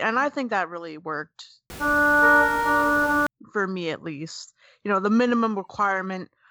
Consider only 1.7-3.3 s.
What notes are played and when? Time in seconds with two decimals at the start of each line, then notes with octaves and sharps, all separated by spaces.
1.80 D4
2.22 A#4
2.65 D4
3.08 D4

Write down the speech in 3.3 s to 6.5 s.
for me at least. You know the minimum requirement